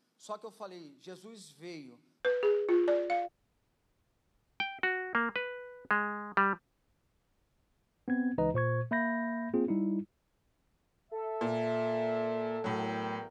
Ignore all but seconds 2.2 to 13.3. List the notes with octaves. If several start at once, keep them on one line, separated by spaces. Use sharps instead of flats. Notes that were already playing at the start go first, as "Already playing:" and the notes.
B4
G#4
F4
D5
F5
G5
F#4
A#3
B4
G#3
G3
B3 C4 G#6
C#2 E3 D#4 B4 D#5 A#5
A#2 C5 C#6 G#6
A#3 E5 B5 G6 A#6
A#3 C4 F4 G#4
G3 D#4 E4
A4 E5
A#2
E2 A2 F#3 A#4 G5